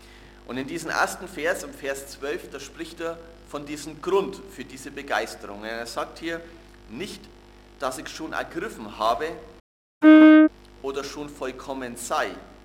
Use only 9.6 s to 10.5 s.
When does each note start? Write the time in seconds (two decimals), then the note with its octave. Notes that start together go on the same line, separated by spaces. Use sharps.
10.03 D#4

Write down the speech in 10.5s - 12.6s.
oder schon vollkommen sei.